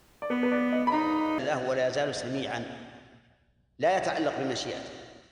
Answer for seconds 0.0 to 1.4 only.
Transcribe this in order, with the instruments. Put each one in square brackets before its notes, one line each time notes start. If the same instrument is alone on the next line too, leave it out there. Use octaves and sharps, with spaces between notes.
[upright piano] D5
[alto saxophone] B3 [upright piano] B4
[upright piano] B4
D5
D#5
B5
[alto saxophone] D#4 [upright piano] A#5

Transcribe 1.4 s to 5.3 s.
الله ولا يزال سميعا لا يتعلق بمشيئته.